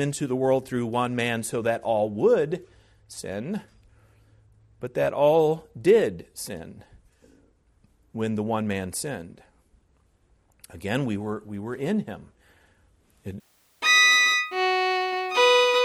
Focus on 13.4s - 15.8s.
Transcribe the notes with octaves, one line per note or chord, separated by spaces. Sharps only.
D#6 B6
F#4
B4 D#6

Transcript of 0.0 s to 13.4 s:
into the world through one man so that all would sin, but that all did sin when the one man sinned. Again, we were, we were in him. In,